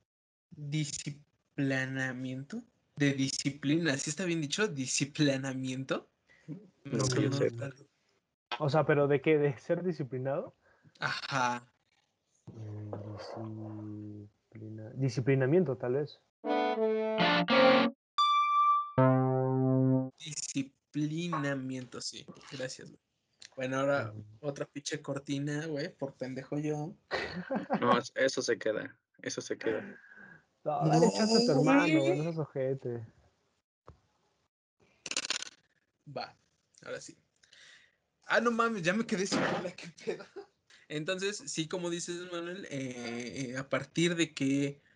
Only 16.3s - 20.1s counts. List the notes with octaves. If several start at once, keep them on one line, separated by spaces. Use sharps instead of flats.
A3 B3 D4
A3
F3 D4 F4
A#3 C4 C#4
D6
C3